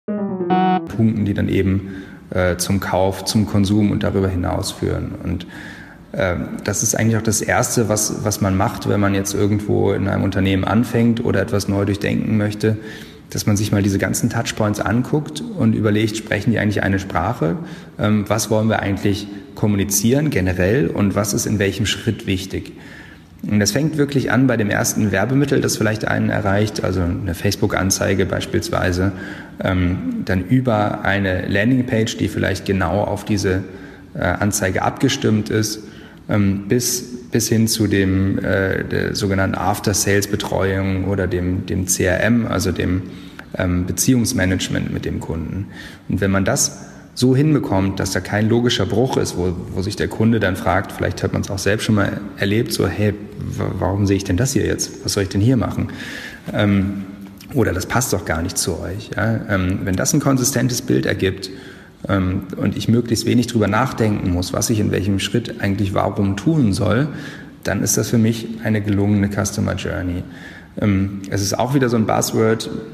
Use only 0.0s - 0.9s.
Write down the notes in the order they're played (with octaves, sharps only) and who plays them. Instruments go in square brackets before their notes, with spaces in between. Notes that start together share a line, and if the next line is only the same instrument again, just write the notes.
[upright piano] G#3
G3
F#3
F3
[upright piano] E3 [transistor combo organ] F#3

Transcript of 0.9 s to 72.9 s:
Punkten, die dann eben äh, zum Kauf, zum Konsum und darüber hinaus führen. Und das ist eigentlich auch das Erste, was, was man macht, wenn man jetzt irgendwo in einem Unternehmen anfängt oder etwas neu durchdenken möchte, dass man sich mal diese ganzen Touchpoints anguckt und überlegt, sprechen die eigentlich eine Sprache? Ähm, was wollen wir eigentlich kommunizieren generell und was ist in welchem Schritt wichtig? Und das fängt wirklich an bei dem ersten Werbemittel, das vielleicht einen erreicht, also eine Facebook-Anzeige beispielsweise, ähm, dann über eine Landingpage, die vielleicht genau auf diese äh, Anzeige abgestimmt ist, ähm, bis, bis hin zu dem äh, der sogenannten After-Sales-Betreuung oder dem, dem CRM, also dem ähm, Beziehungsmanagement mit dem Kunden. Und wenn man das so hinbekommt, dass da kein logischer Bruch ist, wo, wo sich der Kunde dann fragt, vielleicht hat man es auch selbst schon mal erlebt, so, hey, warum sehe ich denn das hier jetzt? Was soll ich denn hier machen? Ähm, oder das passt doch gar nicht zu euch. Ja? Ähm, wenn das ein konsistentes Bild ergibt ähm, und ich möglichst wenig drüber nachdenken muss, was ich in welchem Schritt eigentlich warum tun soll, dann ist das für mich eine gelungene Customer Journey. Ähm, es ist auch wieder so ein Buzzword,